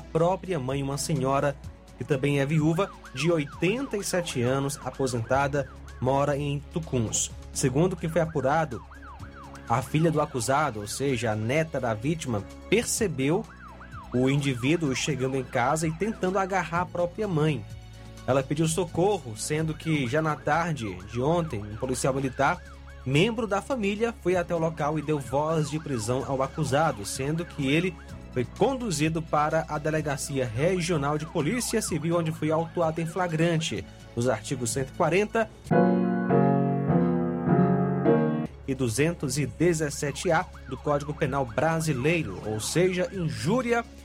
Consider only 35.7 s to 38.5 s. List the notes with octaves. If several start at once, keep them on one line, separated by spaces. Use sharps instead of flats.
A#2 F#3 C#4 F4 B4
C#3 F#3 A#3 C#4
F2 F3 B3
F2 C#3 F#3
D#3 A#3 C#4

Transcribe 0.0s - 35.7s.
própria mãe, uma senhora que também é viúva, de 87 anos, aposentada, mora em Tucuns. Segundo o que foi apurado, a filha do acusado, ou seja, a neta da vítima, percebeu o indivíduo chegando em casa e tentando agarrar a própria mãe. Ela pediu socorro, sendo que já na tarde de ontem, um policial militar, membro da família, foi até o local e deu voz de prisão ao acusado, sendo que ele foi conduzido para a Delegacia Regional de Polícia Civil, onde foi autuado em flagrante, nos artigos 140